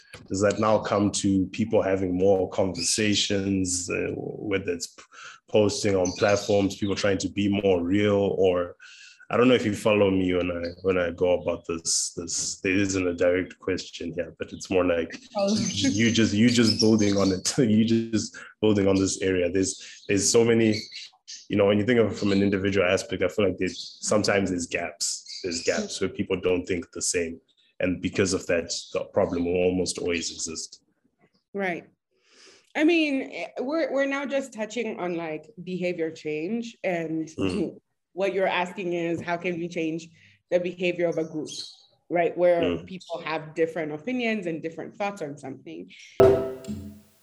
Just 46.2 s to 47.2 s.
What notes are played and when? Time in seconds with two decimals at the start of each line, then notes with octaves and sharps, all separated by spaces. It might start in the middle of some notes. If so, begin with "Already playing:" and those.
Already playing: C3 E3